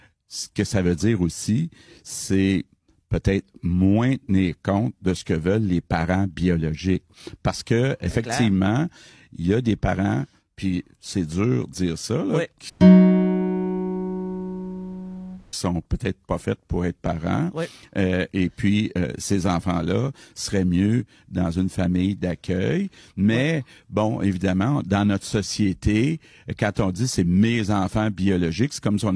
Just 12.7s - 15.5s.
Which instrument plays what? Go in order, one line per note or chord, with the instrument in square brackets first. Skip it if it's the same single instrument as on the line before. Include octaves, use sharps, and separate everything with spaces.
[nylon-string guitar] F#3 D#4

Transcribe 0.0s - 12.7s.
ce que ça veut dire aussi, c'est peut-être moins tenir compte de ce que veulent les parents biologiques. Parce que, effectivement, il y a des parents, puis c'est dur de dire ça, là, Oui. qui